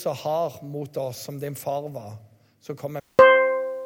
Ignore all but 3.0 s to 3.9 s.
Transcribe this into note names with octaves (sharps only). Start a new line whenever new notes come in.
C5